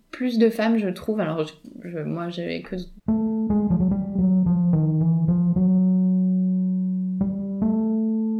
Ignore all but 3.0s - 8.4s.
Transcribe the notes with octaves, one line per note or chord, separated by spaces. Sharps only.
A3
G#3
F3
F#3
G3
F#3
F3
D#3
E3
F3
F#3
G3
A3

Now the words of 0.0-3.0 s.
plus de femmes, je trouve. Alors je, je- moi, j'avais que